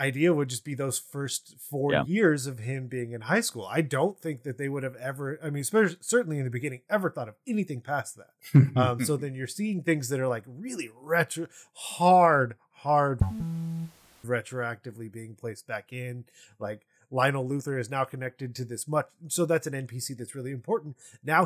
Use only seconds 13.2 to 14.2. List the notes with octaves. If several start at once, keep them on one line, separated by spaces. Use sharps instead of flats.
F#2
A3
E3